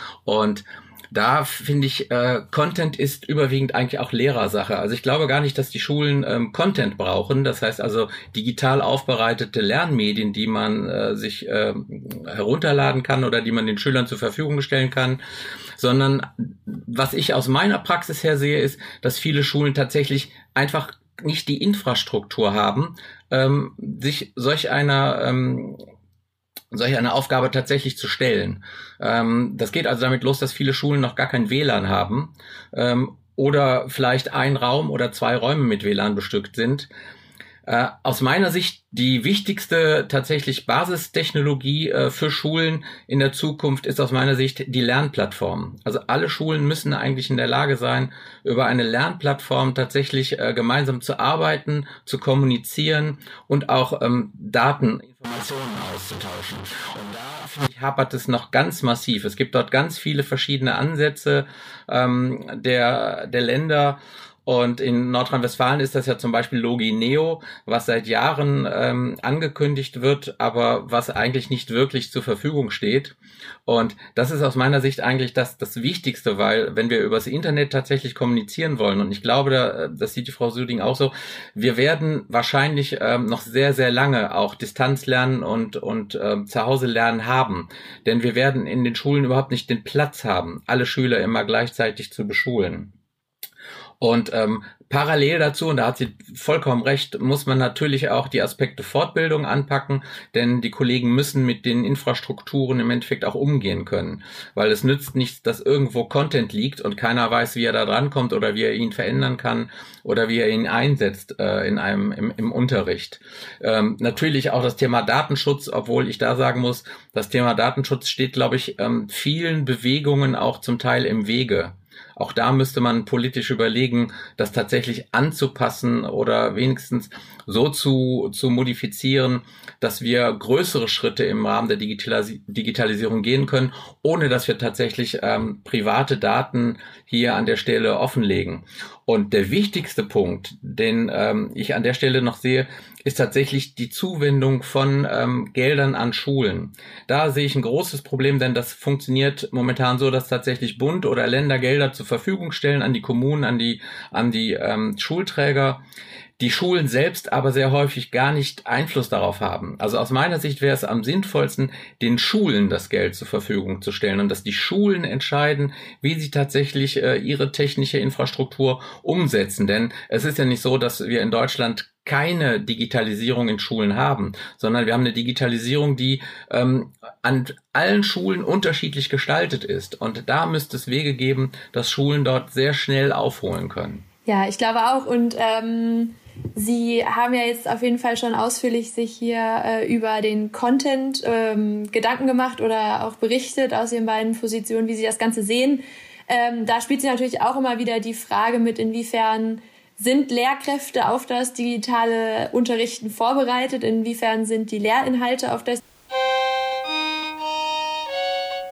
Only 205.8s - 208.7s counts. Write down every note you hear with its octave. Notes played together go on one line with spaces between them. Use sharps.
C5 G5
D#4 D#6
D#5 A#5
C#5 F#5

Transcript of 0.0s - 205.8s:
Und da finde ich, äh, Content ist überwiegend eigentlich auch Lehrersache. Also ich glaube gar nicht, dass die Schulen ähm, Content brauchen. Das heißt also digital aufbereitete Lernmedien, die man äh, sich äh, herunterladen kann oder die man den Schülern zur Verfügung stellen kann. Sondern was ich aus meiner Praxis her sehe, ist, dass viele Schulen tatsächlich einfach nicht die Infrastruktur haben, ähm, sich solch einer ähm, solch eine Aufgabe tatsächlich zu stellen. Ähm, das geht also damit los, dass viele Schulen noch gar kein WLAN haben ähm, oder vielleicht ein Raum oder zwei Räume mit WLAN bestückt sind. Äh, aus meiner Sicht die wichtigste tatsächlich Basistechnologie äh, für Schulen in der Zukunft ist aus meiner Sicht die Lernplattform. Also alle Schulen müssen eigentlich in der Lage sein, über eine Lernplattform tatsächlich äh, gemeinsam zu arbeiten, zu kommunizieren und auch ähm, Daten, Informationen auszutauschen. Und da finde ich hapert es noch ganz massiv. Es gibt dort ganz viele verschiedene Ansätze ähm, der der Länder und in Nordrhein-Westfalen ist das ja zum Beispiel Logi Neo, was seit Jahren ähm, angekündigt wird, aber was eigentlich nicht wirklich zur Verfügung steht. Und das ist aus meiner Sicht eigentlich das, das Wichtigste, weil wenn wir übers Internet tatsächlich kommunizieren wollen, und ich glaube, da, das sieht die Frau Süding auch so, wir werden wahrscheinlich ähm, noch sehr, sehr lange auch Distanzlernen und, und ähm, zu Hause lernen haben. Denn wir werden in den Schulen überhaupt nicht den Platz haben, alle Schüler immer gleichzeitig zu beschulen. Und ähm, parallel dazu, und da hat sie vollkommen recht, muss man natürlich auch die Aspekte Fortbildung anpacken, denn die Kollegen müssen mit den Infrastrukturen im Endeffekt auch umgehen können. Weil es nützt nichts, dass irgendwo Content liegt und keiner weiß, wie er da drankommt oder wie er ihn verändern kann oder wie er ihn einsetzt äh, in einem im, im Unterricht. Ähm, natürlich auch das Thema Datenschutz, obwohl ich da sagen muss, das Thema Datenschutz steht, glaube ich, ähm, vielen Bewegungen auch zum Teil im Wege. Auch da müsste man politisch überlegen, das tatsächlich anzupassen oder wenigstens so zu, zu modifizieren, dass wir größere Schritte im Rahmen der Digitalis Digitalisierung gehen können, ohne dass wir tatsächlich ähm, private Daten hier an der Stelle offenlegen. Und der wichtigste Punkt, den ähm, ich an der Stelle noch sehe, ist tatsächlich die Zuwendung von ähm, Geldern an Schulen. Da sehe ich ein großes Problem, denn das funktioniert momentan so, dass tatsächlich Bund oder Länder Gelder zur Verfügung stellen an die Kommunen, an die an die ähm, Schulträger die Schulen selbst aber sehr häufig gar nicht Einfluss darauf haben. Also aus meiner Sicht wäre es am sinnvollsten, den Schulen das Geld zur Verfügung zu stellen und dass die Schulen entscheiden, wie sie tatsächlich äh, ihre technische Infrastruktur umsetzen. Denn es ist ja nicht so, dass wir in Deutschland keine Digitalisierung in Schulen haben, sondern wir haben eine Digitalisierung, die ähm, an allen Schulen unterschiedlich gestaltet ist. Und da müsste es Wege geben, dass Schulen dort sehr schnell aufholen können. Ja, ich glaube auch. Und ähm, Sie haben ja jetzt auf jeden Fall schon ausführlich sich hier äh, über den Content ähm, Gedanken gemacht oder auch berichtet aus Ihren beiden Positionen, wie Sie das Ganze sehen. Ähm, da spielt sich natürlich auch immer wieder die Frage mit, inwiefern sind Lehrkräfte auf das digitale Unterrichten vorbereitet? Inwiefern sind die Lehrinhalte auf das